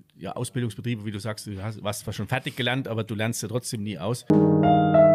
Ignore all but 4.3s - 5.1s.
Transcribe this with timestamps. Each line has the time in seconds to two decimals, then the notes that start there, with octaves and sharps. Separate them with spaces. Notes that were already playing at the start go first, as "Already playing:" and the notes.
Already playing: G2 D#3 G#3
4.63 F5
4.94 E5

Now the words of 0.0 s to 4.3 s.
ja, Ausbildungsbetriebe, wie du sagst, du hast, warst zwar schon fertig gelernt, aber du lernst ja trotzdem nie aus.